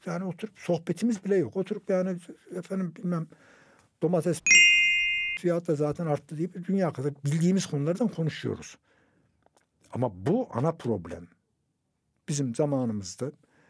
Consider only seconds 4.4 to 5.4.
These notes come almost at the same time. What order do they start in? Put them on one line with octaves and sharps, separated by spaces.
D#7 C7 F7